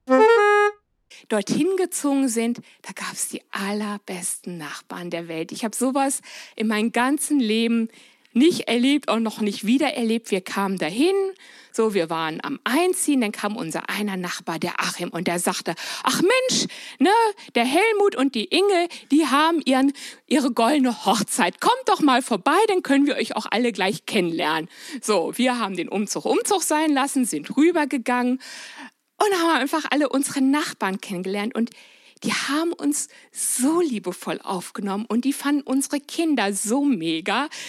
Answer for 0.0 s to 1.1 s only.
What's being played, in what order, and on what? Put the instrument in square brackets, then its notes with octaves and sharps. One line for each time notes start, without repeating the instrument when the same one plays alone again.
[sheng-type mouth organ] C4
A4
A#4
G#4